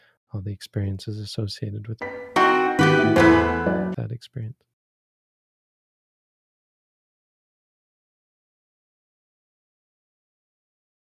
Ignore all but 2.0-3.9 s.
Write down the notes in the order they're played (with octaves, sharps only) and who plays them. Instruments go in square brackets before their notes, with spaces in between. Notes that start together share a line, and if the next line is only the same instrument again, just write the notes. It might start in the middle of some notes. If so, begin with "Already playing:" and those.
[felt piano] B4 B6
[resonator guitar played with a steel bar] C4 F#4 F#5 [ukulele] D#4 A#4
[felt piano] D#3 [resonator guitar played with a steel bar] B3 G4 B4 [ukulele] F#4
[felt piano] A2 E5
[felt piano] E2 [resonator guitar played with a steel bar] E3 A3 B3 [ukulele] E4 B4 C5
[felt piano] F#3 D5